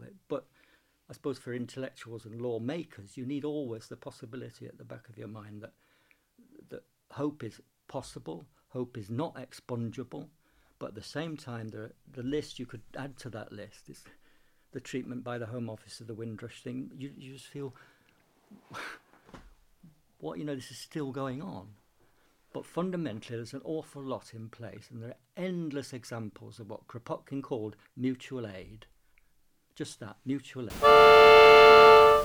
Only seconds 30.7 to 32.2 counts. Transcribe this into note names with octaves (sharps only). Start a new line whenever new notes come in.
A4 D5 F5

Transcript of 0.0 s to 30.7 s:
it, but I suppose for intellectuals and lawmakers, you need always the possibility at the back of your mind that that hope is possible, hope is not expungible, but at the same time, the the list you could add to that list is the treatment by the Home Office of the Windrush thing. You you just feel what you know this is still going on. But fundamentally, there's an awful lot in place, and there are endless examples of what Kropotkin called mutual aid just that mutual